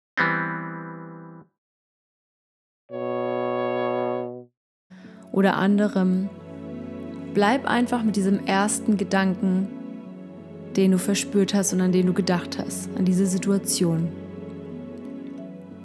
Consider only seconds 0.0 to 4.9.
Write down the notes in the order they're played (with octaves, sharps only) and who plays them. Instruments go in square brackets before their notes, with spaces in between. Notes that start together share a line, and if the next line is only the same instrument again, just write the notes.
[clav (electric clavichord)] E3 G3 B3 C4
[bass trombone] B2 [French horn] C#5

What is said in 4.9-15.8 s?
oder anderem. Bleib einfach mit diesem ersten Gedanken, den du verspürt hast und an den du gedacht hast, an diese Situation.